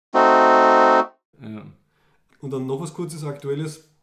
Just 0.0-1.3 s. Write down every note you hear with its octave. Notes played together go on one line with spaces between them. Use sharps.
A3 C4 D#4 F#4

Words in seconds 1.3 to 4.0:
Ja. Und dann noch was kurzes Aktuelles.